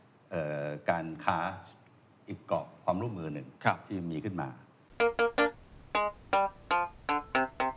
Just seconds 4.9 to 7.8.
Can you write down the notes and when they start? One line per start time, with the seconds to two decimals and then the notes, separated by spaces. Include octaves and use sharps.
5.00 A#3
5.19 A#3
5.38 A#3 D4
5.95 G#3
6.33 G3
6.71 F3
7.09 D3
7.35 C3
7.60 C3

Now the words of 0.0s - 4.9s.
เอ่อการค้าอีกกรอบความร่วมมือหนึ่งครับที่มีขึ้นมา